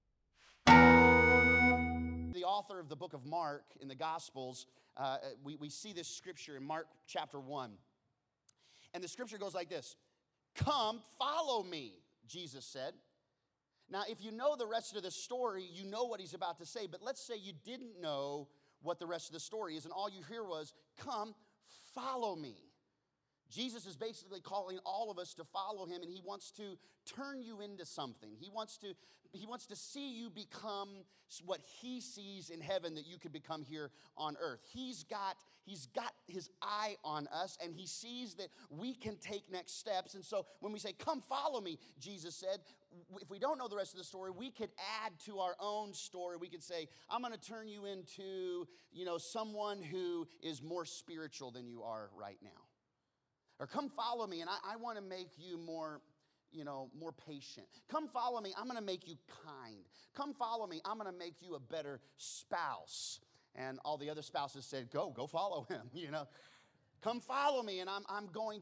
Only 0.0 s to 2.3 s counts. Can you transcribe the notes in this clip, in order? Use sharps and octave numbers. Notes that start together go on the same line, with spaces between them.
E2 B3 A#4 F#5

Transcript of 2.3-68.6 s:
the author of the book of Mark in the Gospels, uh, we, we see this scripture in Mark chapter 1. And the scripture goes like this Come, follow me, Jesus said. Now, if you know the rest of the story, you know what he's about to say, but let's say you didn't know what the rest of the story is, and all you hear was, Come, follow me. Jesus is basically calling all of us to follow him and he wants to turn you into something. He wants to he wants to see you become what he sees in heaven that you could become here on earth. He's got he's got his eye on us and he sees that we can take next steps. And so when we say come follow me, Jesus said, if we don't know the rest of the story, we could add to our own story. We could say, I'm going to turn you into, you know, someone who is more spiritual than you are right now. Or come follow me and I, I want to make you more you know, more patient. Come follow me. I'm going to make you kind. Come follow me. I'm going to make you a better spouse. And all the other spouses said, Go, go follow him, you know. Come follow me, and I'm, I'm going